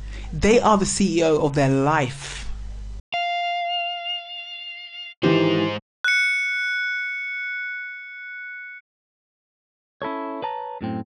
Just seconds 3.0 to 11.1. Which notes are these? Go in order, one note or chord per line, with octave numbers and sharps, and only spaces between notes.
F5
G#2 D#3 E3 G4 C5
F#6 C#7
C#4 E4 A4 C#5
B4 C#5 A5 A#5
F#2 A2 C4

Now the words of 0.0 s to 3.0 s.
they are the CEO of their life